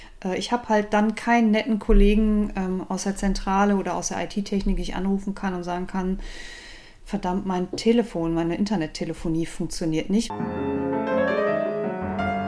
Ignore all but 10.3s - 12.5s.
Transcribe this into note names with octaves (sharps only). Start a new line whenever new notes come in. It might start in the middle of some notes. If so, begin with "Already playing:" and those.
Already playing: G#2 A5
F2
C#3
F3
A3
F#2 C5
C#5
G#3 D5
D#5
D#3 E5
G#3
F#3
G1
G1 F5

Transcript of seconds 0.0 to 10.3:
Äh, ich habe halt dann keinen netten Kollegen ähm, aus der Zentrale oder aus der IT-Technik, die ich anrufen kann und sagen kann, verdammt, mein Telefon, meine Internettelefonie funktioniert nicht.